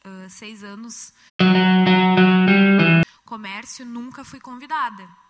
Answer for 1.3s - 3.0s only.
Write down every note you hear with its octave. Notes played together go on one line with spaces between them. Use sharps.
F#3
F#3
F#3
F#3
G3
E3